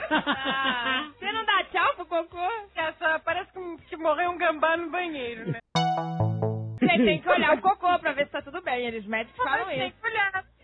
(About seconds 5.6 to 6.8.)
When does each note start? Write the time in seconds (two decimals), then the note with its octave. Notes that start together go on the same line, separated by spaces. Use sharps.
5.75 E3 F#5
5.97 E3
6.20 A2
6.42 A2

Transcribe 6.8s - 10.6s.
Você tem que olhar o cocô pra ver se tá tudo bem. Eles médicos falam Mas tem isso. que olhar.